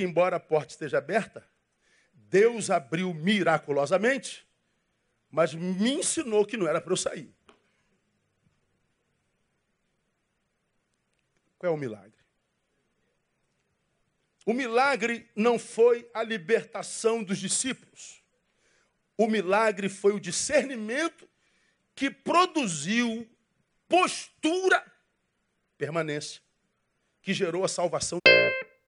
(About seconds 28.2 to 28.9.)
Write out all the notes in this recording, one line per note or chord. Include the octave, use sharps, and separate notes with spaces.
A#1 C5